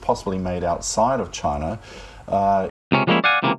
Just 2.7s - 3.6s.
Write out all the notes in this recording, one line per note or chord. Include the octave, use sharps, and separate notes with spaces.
C#2 C3 C#4
F3 G3 G#3 A#3 C#4 E4
D5 F5 F#5 G#5
C#2 C3 E3 A#3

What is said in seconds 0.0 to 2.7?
possibly made outside of China. Uh,